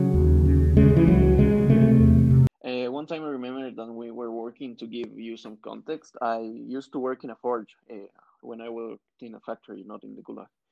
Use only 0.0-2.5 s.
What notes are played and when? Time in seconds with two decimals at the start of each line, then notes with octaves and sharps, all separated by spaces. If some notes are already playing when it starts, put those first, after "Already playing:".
Already playing: C#3 F#3
0.14 D#2
0.45 C#3
0.77 C#3 G#3
0.96 E3
1.08 C#2 F#3
1.38 C#3 G#3
1.69 C3 A3
2.00 E2
2.31 C3